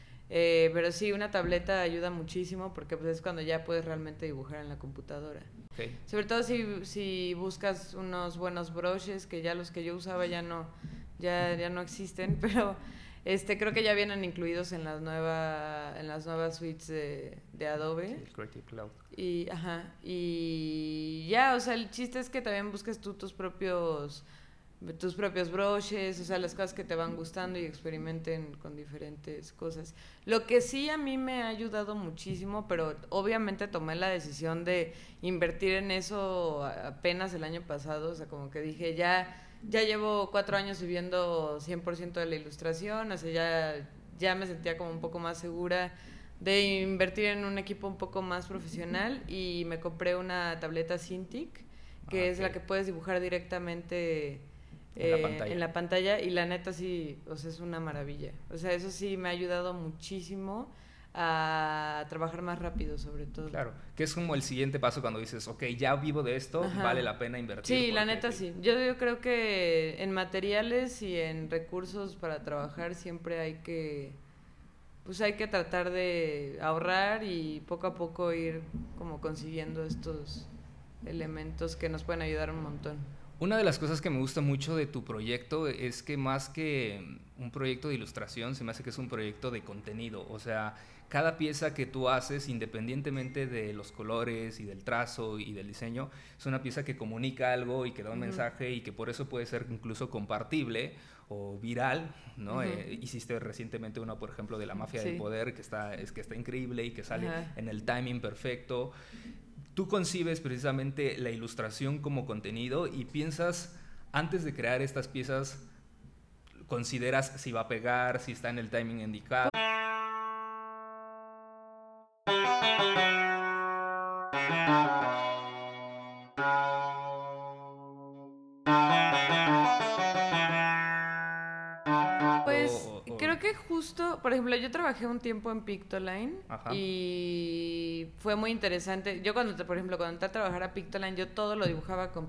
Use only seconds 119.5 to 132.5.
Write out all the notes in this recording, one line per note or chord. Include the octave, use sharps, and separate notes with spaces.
A3
G3
B3
A3
G3
F#3
C#3
E3
D3
C#3
B2
C#3
D3
E3
C#3
E3
D3
B3
A3
F#3
F#3
E3
E3
D3
F#3
D3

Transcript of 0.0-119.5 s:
Eh, pero sí, una tableta ayuda muchísimo porque pues, es cuando ya puedes realmente dibujar en la computadora. Sobre todo si, si buscas unos buenos brushes, que ya los que yo usaba ya no, ya, ya no existen, pero Este, creo que ya vienen incluidos en las nueva, en las nuevas suites de, de Adobe. El Creative Cloud. Y, ajá, y ya, o sea, el chiste es que también busques tú tus propios tus propios broches, o sea, las cosas que te van gustando y experimenten con diferentes cosas. Lo que sí a mí me ha ayudado muchísimo, pero obviamente tomé la decisión de invertir en eso apenas el año pasado, o sea, como que dije, ya, ya llevo cuatro años viviendo 100% de la ilustración, o sea, ya, ya me sentía como un poco más segura de invertir en un equipo un poco más profesional y me compré una tableta Cintiq, que Ah, es la que puedes dibujar directamente En la eh, pantalla. en la pantalla y la neta sí, o sea, es una maravilla. O sea, eso sí me ha ayudado muchísimo a trabajar más rápido, sobre todo. Claro, que es como el siguiente paso cuando dices, ok, ya vivo de esto, Ajá. vale la pena invertir. Sí, la neta sí. Yo, yo creo que en materiales y en recursos para trabajar siempre hay que, pues hay que tratar de ahorrar y poco a poco ir como consiguiendo estos elementos que nos pueden ayudar un montón. Una de las cosas que me gusta mucho de tu proyecto es que más que un proyecto de ilustración, se me hace que es un proyecto de contenido. O sea, cada pieza que tú haces, independientemente de los colores y del trazo y del diseño, es una pieza que comunica algo y que da un mensaje y que por eso puede ser incluso compartible o viral, ¿no? Ujú. Eh, hiciste recientemente una, por ejemplo, de la mafia del Sí. poder, que está, es que está increíble y que sale Ajá. en el timing perfecto. Tú concibes precisamente la ilustración como contenido y piensas, antes de crear estas piezas, consideras si va a pegar, si está en el timing indicado.